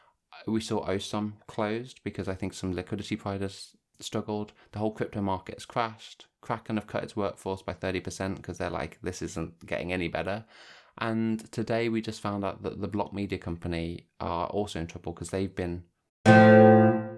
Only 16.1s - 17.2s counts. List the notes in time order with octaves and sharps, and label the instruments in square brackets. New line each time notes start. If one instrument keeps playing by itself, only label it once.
[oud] A2 F3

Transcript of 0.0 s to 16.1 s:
We saw OSOM closed because I think some liquidity providers struggled. The whole crypto market has crashed. Kraken have cut its workforce by 30% because they're like, this isn't getting any better. And today we just found out that the Block Media Company are also in trouble because they've been